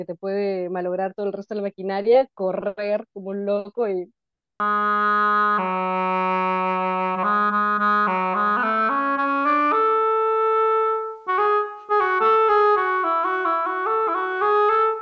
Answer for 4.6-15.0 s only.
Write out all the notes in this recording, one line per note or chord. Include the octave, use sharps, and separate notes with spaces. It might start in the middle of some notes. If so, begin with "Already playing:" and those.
Already playing: G#3
F#3
F#3
G#3
G#3
G#3
F#3
G#3
B3
A3
C#4
C#4
D4
A4
F#4
G#4
G#4
F#4
A4
G#4
F#4
E4
F#4
E4
F#4
A4
E4
F#4
G#4
A4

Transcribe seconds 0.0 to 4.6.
te puede malograr todo el resto de la maquinaria, correr como un loco y